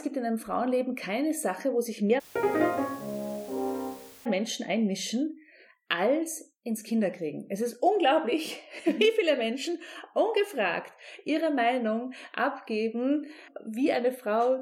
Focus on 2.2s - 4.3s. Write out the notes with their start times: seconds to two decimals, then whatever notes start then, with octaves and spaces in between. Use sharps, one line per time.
2.35 A#4
2.42 A#2 G3 C4 G#4
2.55 D#4
2.61 F4
2.78 C#4
2.95 C#2 C#3 G#3
3.47 G2 G3 C4 G4 A#4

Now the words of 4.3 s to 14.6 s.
Menschen einmischen, als ins Kinderkriegen. Es ist unglaublich, wie viele Menschen ungefragt ihre Meinung abgeben, wie eine Frau